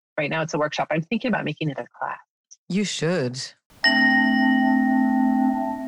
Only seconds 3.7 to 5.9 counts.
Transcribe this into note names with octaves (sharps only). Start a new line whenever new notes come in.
A3 C4 D4 A#6 F#7